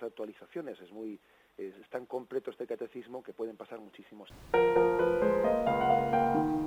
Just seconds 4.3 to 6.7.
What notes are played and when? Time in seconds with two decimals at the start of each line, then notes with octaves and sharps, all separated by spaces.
4.53 F3 A#4
4.75 F3 A#4
4.99 F3 B4
5.22 G#3 C5
5.44 A#3 D#5
5.66 C#2 F5
5.81 F#5
5.89 A#3 F5
6.13 A#3 G5
6.34 D#3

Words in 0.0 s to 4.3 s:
actualizaciones. Es muy es tan completo este catecismo que pueden pasar muchísimos